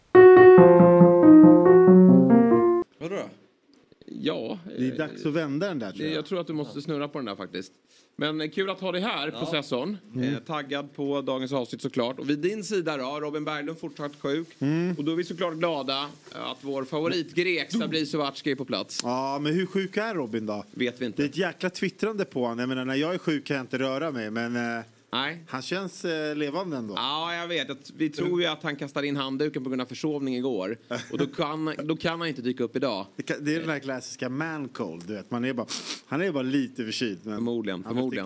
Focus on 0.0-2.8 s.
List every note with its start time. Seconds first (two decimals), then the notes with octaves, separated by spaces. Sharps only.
0.15 F#4
0.37 F#4
0.58 F3
0.80 F3
1.00 F3
1.23 D#4
1.43 F3
1.65 F#4
1.87 F#3
2.08 C3
2.30 A#3
2.51 F4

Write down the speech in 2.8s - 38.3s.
Vadå då? Ja. Det är eh, dags att vända den där tror Det, jag. jag tror att du måste snurra på den där faktiskt. Men kul att ha dig här, processorn. Mm. Eh, taggad på dagens avsnitt såklart. Och vid din sida då, Robin Berglund fortsatt sjuk. Mm. Och då är vi såklart glada att vår favoritgrek Sabri Sovaczki är på plats. Ja, men hur sjuk är Robin då? Vet vi Det är inte. ett jäkla twittrande på honom. Jag menar, när jag är sjuk kan jag inte röra mig, men eh, Nej. han känns eh, levande ändå. Ja, jag vet. Att Vi tror ju att han kastar in handduken på grund av försovning igår. Och då kan, då kan han inte dyka upp idag. Det, kan, det är den här klassiska man cold, du vet. Man är bara, han är bara lite förkyld. Men Förmodligen, Han förmodligen.